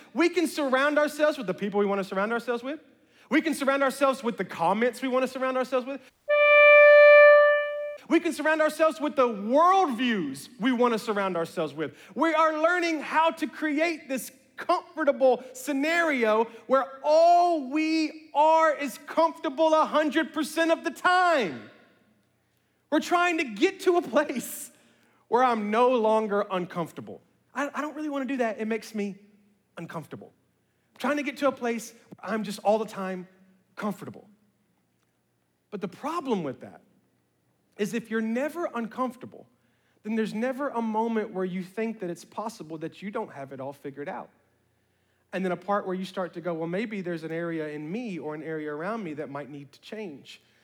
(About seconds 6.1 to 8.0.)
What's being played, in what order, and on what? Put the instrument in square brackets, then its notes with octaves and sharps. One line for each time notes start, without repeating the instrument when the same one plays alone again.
[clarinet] D5